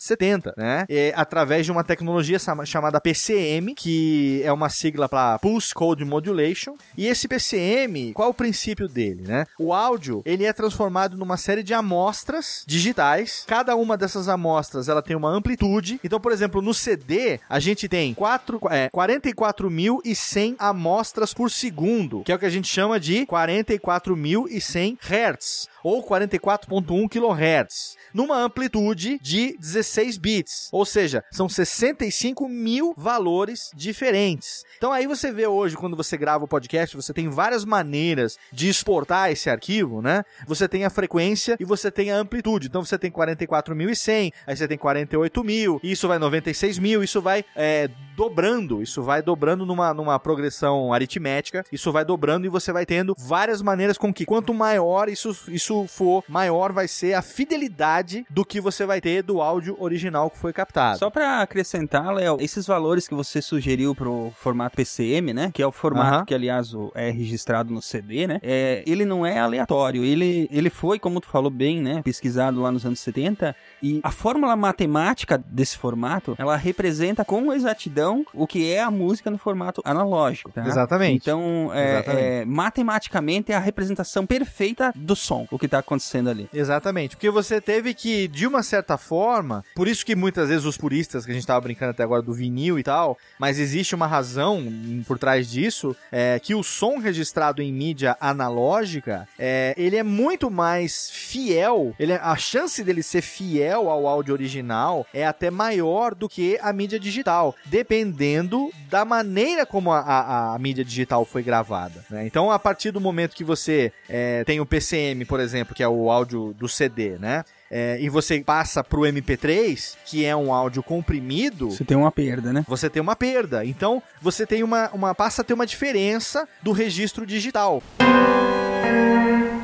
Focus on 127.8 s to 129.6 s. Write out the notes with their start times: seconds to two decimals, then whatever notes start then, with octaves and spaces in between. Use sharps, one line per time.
128.00 G3 B3 C4 C5 G#5
128.84 A#3